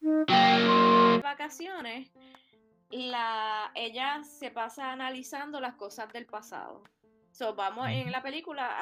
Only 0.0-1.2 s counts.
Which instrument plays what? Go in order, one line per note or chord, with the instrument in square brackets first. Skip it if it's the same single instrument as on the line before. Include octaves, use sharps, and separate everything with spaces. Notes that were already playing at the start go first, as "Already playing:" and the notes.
[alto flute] D#4
[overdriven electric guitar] F#3 A#3 [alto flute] G5
[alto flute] C6